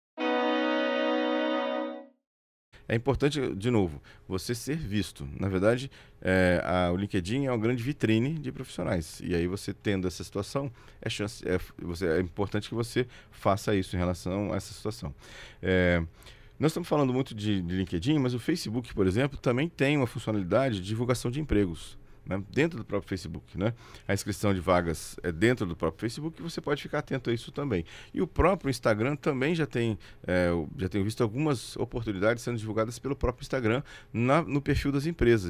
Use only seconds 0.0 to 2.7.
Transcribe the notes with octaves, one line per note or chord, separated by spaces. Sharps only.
B3 C#4 D#4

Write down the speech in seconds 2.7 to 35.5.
é importante, de novo, você ser visto. Na verdade, é, a, o LinkedIn é uma grande vitrine de profissionais. E aí, você tendo essa situação, é, chance, é, você, é importante que você faça isso em relação a essa situação. É, nós estamos falando muito de, de LinkedIn, mas o Facebook, por exemplo, também tem uma funcionalidade de divulgação de empregos né, dentro do próprio Facebook. Né? A inscrição de vagas é dentro do próprio Facebook e você pode ficar atento a isso também. E o próprio Instagram também já tem, é, já tenho visto algumas oportunidades sendo divulgadas pelo próprio Instagram na, no perfil das empresas.